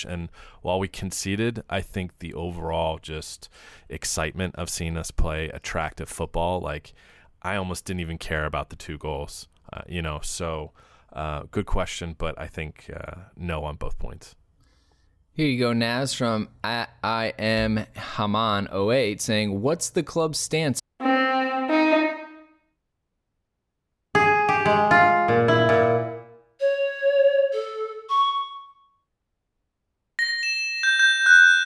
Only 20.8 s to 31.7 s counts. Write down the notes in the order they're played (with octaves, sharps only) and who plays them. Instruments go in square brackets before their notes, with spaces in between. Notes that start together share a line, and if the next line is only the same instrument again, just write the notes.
[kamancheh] C4
D#4
[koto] G#4
G4
G#3
F4
A#2
E4
A#2
[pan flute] C#5
A4
C#6
[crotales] A#6
E7
G6
G6
F#6